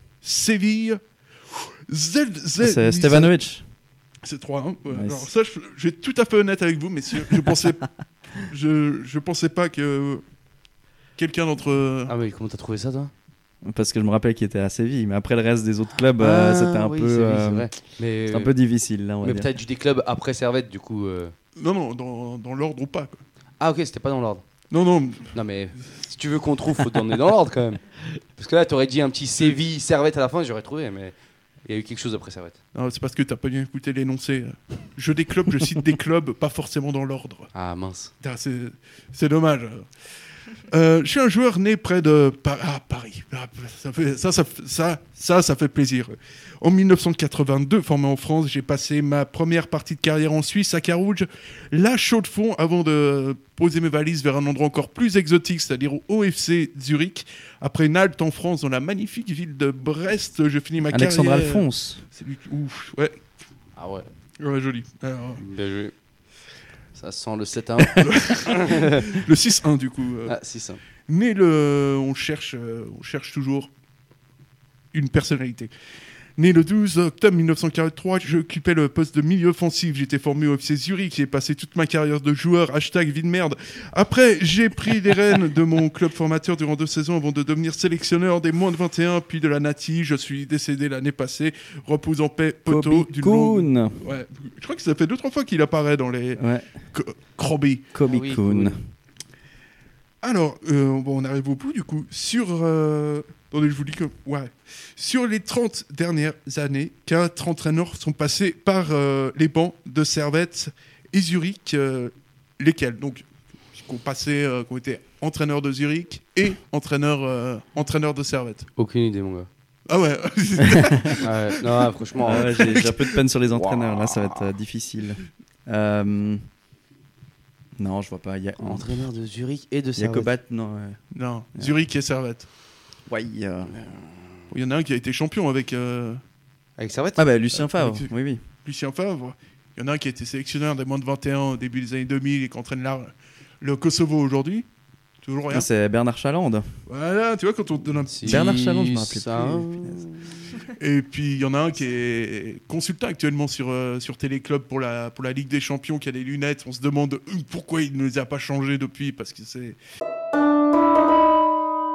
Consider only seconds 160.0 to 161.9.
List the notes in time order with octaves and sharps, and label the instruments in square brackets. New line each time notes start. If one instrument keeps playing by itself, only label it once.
[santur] E5
D4
E4
D#4
B5